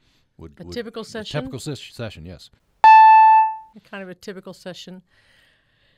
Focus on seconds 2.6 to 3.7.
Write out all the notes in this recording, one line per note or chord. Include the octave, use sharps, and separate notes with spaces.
A5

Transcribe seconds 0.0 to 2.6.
Would, a would, typical session. A typical ses- session, yes.